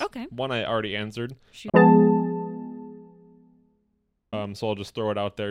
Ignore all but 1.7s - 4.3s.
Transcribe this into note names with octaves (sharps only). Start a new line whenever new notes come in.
F3 G#3 B3 G#4 A5